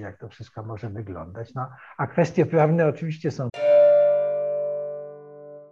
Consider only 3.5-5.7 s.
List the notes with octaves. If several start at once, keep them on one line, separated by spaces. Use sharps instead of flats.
D3 G3 F5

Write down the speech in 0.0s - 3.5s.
jak to wszystko może wyglądać. No, a kwestie prawne oczywiście są